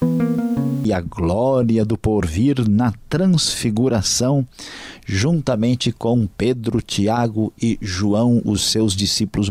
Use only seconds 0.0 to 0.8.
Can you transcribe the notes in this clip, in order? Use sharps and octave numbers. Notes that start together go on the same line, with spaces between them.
E3 B3
A#3
A#3
C#3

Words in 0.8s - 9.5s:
e a glória do porvir na transfiguração, juntamente com Pedro, Tiago e João, os seus discípulos